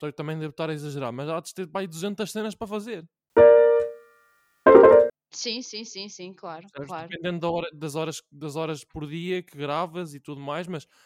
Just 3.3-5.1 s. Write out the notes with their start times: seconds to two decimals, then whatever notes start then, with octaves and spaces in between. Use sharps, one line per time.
3.37 A#4 D5
4.66 A4 C5
4.74 G4 A#4
4.83 A4 C5
4.91 A#4 D5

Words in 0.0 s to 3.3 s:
também devo estar a exagerar, mas há de ter pá, aí 200 cenas para fazer.